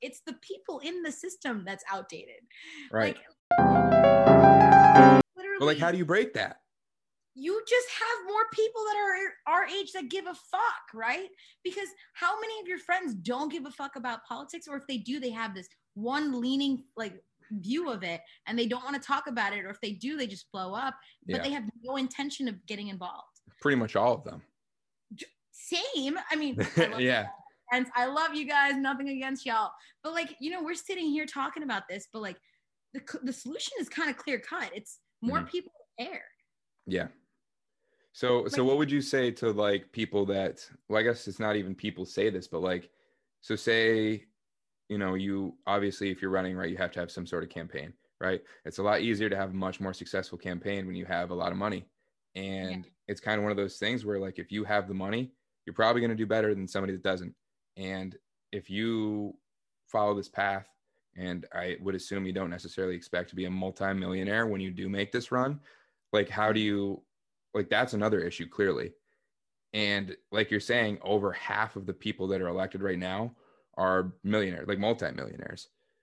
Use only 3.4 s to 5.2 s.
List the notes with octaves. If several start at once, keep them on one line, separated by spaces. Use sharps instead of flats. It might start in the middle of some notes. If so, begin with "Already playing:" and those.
F5
E2 C3 G3 G5
F5
E5
C#5
F2 C#3 G3 E5
G5
G#5
G5
G#5
C#3 G3 C4 G5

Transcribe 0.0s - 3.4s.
It's the people in the system that's outdated. Right. Like